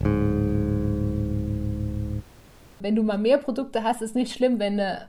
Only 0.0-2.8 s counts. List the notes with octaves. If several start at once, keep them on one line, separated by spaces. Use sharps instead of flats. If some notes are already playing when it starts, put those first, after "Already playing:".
D1 G#2